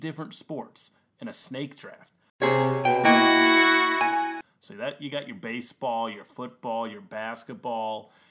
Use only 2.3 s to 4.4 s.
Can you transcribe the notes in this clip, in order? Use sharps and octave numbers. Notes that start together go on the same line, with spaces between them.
C3 G#4 C#5
B2 G5
A#3 E4 F#4 D#5 G5
G#5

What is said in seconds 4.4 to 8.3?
So that you got your baseball, your football, your basketball,